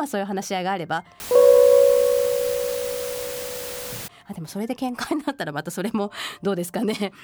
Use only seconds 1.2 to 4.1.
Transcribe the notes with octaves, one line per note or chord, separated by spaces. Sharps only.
B4 C#5